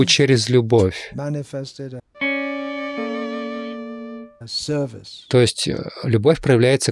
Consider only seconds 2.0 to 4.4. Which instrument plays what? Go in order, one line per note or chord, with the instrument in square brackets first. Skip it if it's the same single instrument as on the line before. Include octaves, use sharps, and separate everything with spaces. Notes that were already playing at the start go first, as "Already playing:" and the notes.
[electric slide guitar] C#4 [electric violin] D5
[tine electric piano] A#3 A4